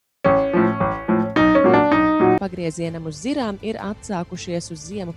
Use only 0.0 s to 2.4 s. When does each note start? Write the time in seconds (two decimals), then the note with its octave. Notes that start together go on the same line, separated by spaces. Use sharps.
0.24 A1 C#4
0.53 A2 F3
0.80 A1
1.08 A2 F3
1.36 B1 D#4
1.55 C#4
1.64 A#2 F#3 A#3
1.74 D4
1.92 B1 D#4
2.20 A#2 F#3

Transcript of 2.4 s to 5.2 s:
pagriezienam uz Zirām ir atsākušies uz ziemu